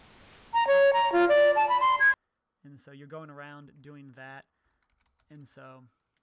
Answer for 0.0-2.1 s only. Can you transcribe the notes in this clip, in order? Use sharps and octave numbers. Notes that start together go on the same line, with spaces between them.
A#5
C#5
A#5
F4
D5
A5
B5
C6
G#6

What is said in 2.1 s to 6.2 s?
And so, you're going around doing that. And so,